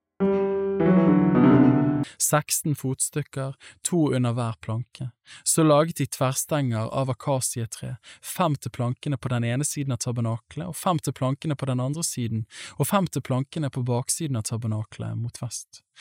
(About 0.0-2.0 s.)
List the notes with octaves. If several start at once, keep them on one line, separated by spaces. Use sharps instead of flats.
G3
E3
F#3
E3
D3
B2
C3
D3